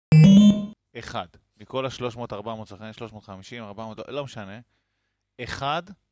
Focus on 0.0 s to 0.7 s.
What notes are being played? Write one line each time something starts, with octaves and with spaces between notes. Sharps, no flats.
D#3
G3
G#3